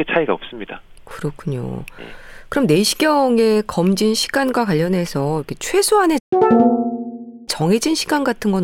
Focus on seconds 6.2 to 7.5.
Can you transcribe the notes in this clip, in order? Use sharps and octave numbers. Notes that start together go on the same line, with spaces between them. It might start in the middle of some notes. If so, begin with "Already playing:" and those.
F#4
A4
A#3
B3